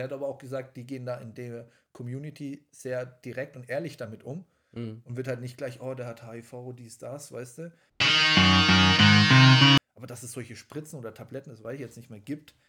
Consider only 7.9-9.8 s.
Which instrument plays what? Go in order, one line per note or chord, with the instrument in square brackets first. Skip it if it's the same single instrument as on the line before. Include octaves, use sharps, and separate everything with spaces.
[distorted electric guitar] C#3
D#3
[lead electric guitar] F#2
F#2
[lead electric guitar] G#2 [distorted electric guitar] D#3
[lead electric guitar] C3
C#3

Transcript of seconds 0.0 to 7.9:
hat aber auch gesagt, die gehen da in der Community sehr direkt und ehrlich damit um Mhm. und wird halt nicht gleich, oh, der hat HIV, dies, das, weißt du.